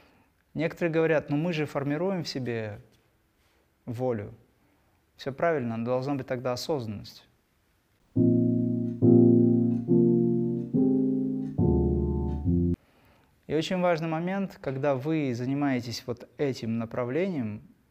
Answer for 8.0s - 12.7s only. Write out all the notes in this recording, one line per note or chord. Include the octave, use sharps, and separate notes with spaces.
A#2 F3 C4 D#4
A#2 F3 C4 D#4 G4
C3 F3 A#3 D4
D3 G#3 C4 G4
D2 C3 F3 G#3 D4
F2 D3 F3